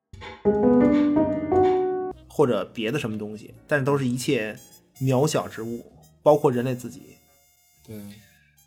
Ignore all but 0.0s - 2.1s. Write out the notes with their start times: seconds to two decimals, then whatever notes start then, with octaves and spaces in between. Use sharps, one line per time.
0.45 G#3
0.63 B3
0.81 D4
1.16 D#4
1.52 F#4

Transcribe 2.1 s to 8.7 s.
或者别的什么东西，但是都是一切渺小之物，包括人类自己。对，